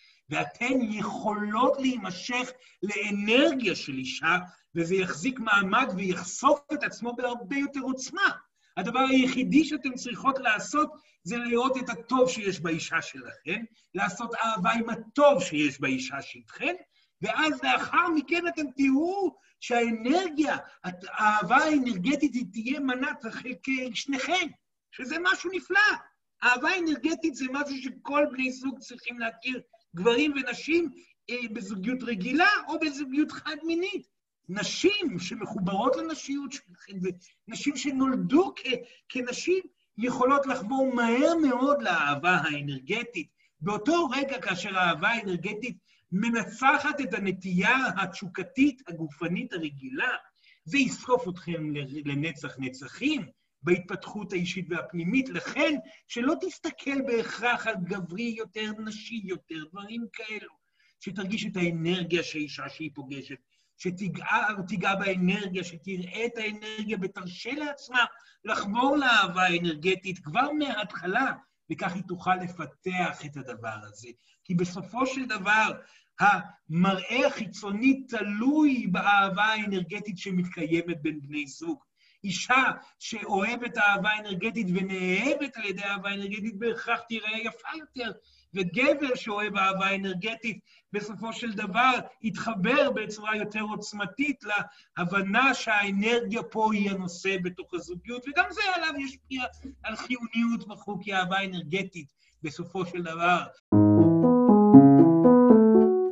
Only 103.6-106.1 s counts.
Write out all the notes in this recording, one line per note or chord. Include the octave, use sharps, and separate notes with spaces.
G#2
E3
B3
G#3
C#3
E3
B3
A3
F#4